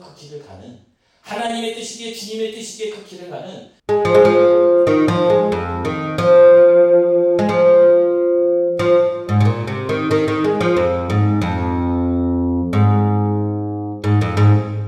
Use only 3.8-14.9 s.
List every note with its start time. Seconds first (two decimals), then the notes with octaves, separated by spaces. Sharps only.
3.89 G#3
4.05 F3
4.15 G#3
4.25 F3
4.87 D#3
5.08 F3
5.30 G#3
5.52 F2
5.85 D#3
6.18 F3
7.39 G#3
7.49 F3
8.79 F3
9.29 G#2
9.40 C3
9.45 A#2
9.67 C3
9.89 D#3
10.11 D#3
10.28 D#3
10.44 G#3
10.61 F3
10.77 F2
11.10 G#2
11.42 F2
12.73 G#2
14.04 G#2
14.21 F2
14.37 G#2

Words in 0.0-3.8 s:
그 길을 가는 하나님의 뜻이기에 주님의 뜻이기에 그 길을 가는